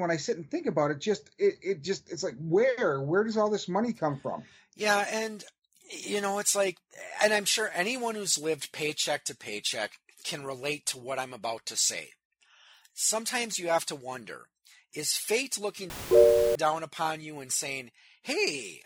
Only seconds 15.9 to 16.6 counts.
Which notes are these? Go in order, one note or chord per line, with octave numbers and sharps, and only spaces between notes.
F#4 A#4 D5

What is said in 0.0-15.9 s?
when I sit and think about it, just, it, it just, it's like, where, where does all this money come from? Yeah. And you know, it's like, and I'm sure anyone who's lived paycheck to paycheck can relate to what I'm about to say. Sometimes you have to wonder, is fate looking